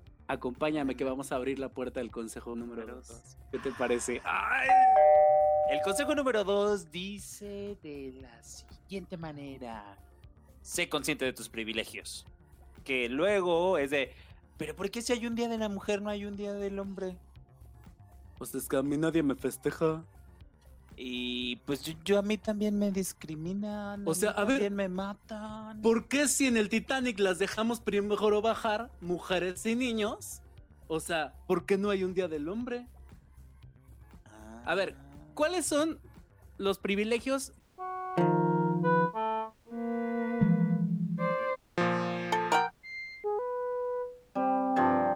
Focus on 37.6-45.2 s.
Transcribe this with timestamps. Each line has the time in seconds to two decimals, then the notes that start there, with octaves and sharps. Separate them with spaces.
37.79 F#4
38.17 D#3 F3 A#4
38.84 B4
39.15 A3
39.71 A#3 B4
40.41 E3 F3 G#3
41.19 C5 D5
41.78 A#2 F3
42.32 A4
42.52 A#4 F#5 G5
42.83 C7
43.24 G#4
43.39 B4
44.35 G3 C4
44.76 G2 C3 F3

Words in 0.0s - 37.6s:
acompáñame que vamos a abrir la puerta del consejo número dos. ¿Qué te parece? El consejo número dos dice de la siguiente manera, sé consciente de tus privilegios, que luego es de, pero ¿por qué si hay un día de la mujer no hay un día del hombre? Pues es que a mí nadie me festeja. Y pues yo, a mí también me discriminan. O sea, a ver. me matan. ¿Por qué si en el Titanic las dejamos primero bajar, mujeres y niños? O sea, ¿por qué no hay un día del hombre? A ver, ¿cuáles son los privilegios?